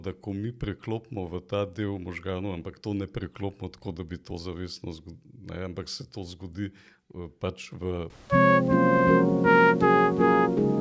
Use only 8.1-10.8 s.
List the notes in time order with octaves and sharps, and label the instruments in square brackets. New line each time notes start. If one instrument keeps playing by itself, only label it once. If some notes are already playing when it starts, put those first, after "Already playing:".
[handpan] C3 F3 G#3 C4 [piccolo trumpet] C#5
[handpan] F#3 A#3 C#4 F4 [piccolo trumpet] C5
[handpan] F3 G#3 C#4 F#4 A#4
[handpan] F#3 A#3 F4 [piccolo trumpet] A#4
[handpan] C3 F#3 C#4 F#4 A#4 [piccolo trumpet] G#4
[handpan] F#3 A#3 C#4 F4 A#4 [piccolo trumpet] G#4
[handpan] C#3 G#3 D#4 G#4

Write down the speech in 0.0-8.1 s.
da ko mi preklopimo v ta del možganov, ampak to ne preklopimo tako, da bi to zavestno zgodilo, ampak se to zgodi eh, pač v,